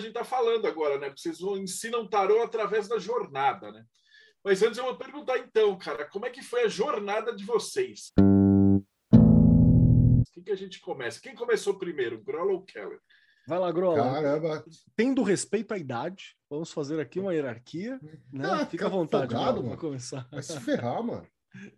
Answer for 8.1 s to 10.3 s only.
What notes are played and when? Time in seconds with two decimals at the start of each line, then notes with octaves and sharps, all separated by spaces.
8.18 G2
9.13 E1 A1 B2 A3